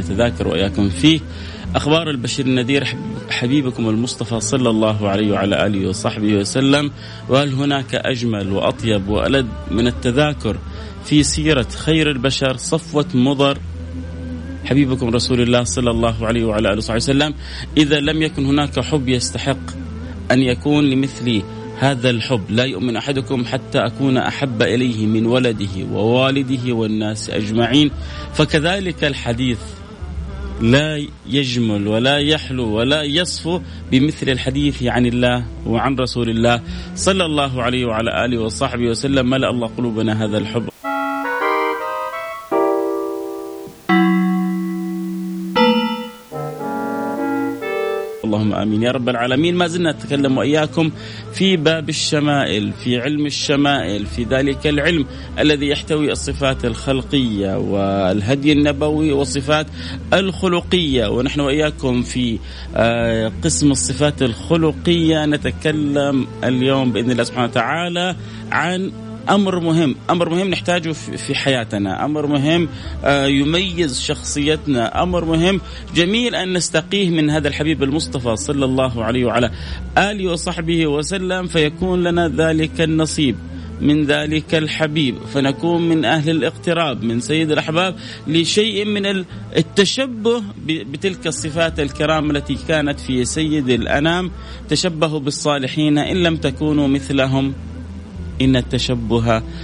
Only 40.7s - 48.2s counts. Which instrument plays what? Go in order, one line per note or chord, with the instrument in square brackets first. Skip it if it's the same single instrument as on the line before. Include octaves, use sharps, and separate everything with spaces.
[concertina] C#4 E5
B4 C#5 A#5
D#4 G4 A#4 G5 B5 C6
C5 D#5 A#5 B5
E5 C#6
[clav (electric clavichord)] E4 G4 A#4 D5
[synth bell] F#3 E4
A3 A#3 B4 A5
[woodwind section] D#2 D3 C4
A#2 C#3 G3 A3 A#3 C#4
A#2 C#4 E4
G3 A#3 G4 A4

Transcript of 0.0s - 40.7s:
نتذاكر وإياكم فيه. أخبار البشير النذير حبيبكم المصطفى صلى الله عليه وعلى آله وصحبه وسلم. وهل هناك أجمل وأطيب وألد من التذاكر في سيرة خير البشر صفوة مضر حبيبكم رسول الله صلى الله عليه وعلى آله وصحبه وسلم. إذا لم يكن هناك حب يستحق أن يكون لمثل هذا الحب. لا يؤمن أحدكم حتى أكون أحب إليه من ولده ووالده والناس أجمعين. فكذلك الحديث لا يجمل ولا يحلو ولا يصفو بمثل الحديث عن الله وعن رسول الله صلى الله عليه وعلى آله وصحبه وسلم. ملأ الله قلوبنا هذا الحب.